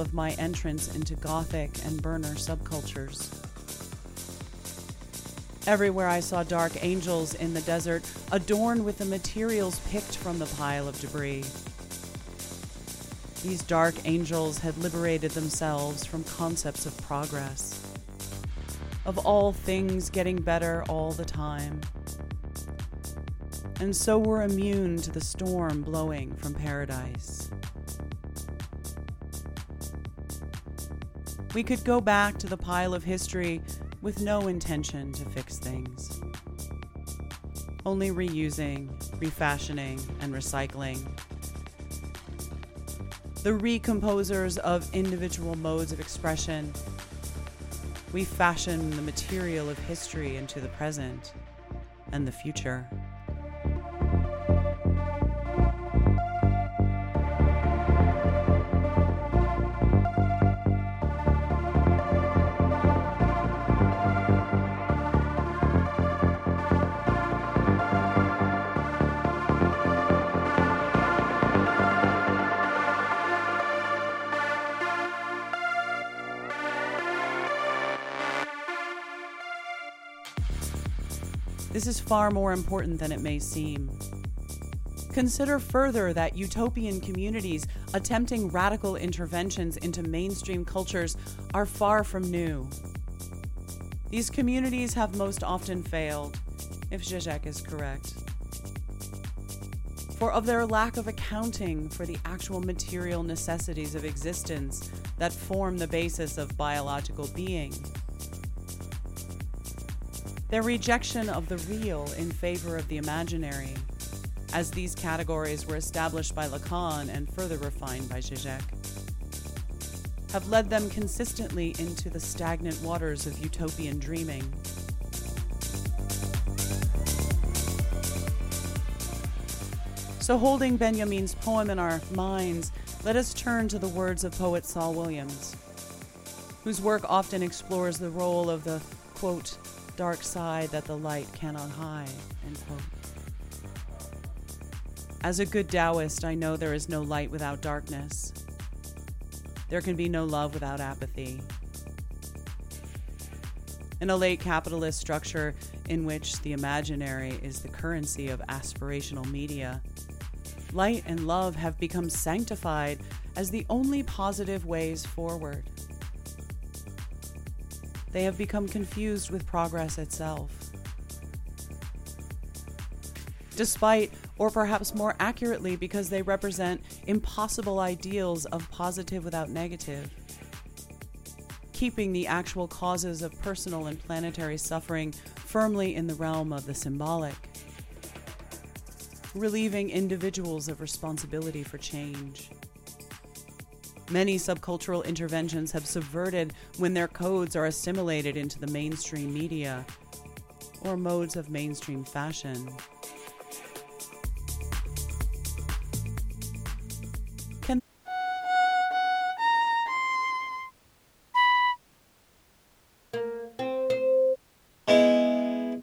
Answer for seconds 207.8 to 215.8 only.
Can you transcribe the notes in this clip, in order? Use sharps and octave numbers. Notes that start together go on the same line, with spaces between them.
F#5
F#5
F#5
A#5
C6
B5
A#3
C4
C5
G#3 B3 E4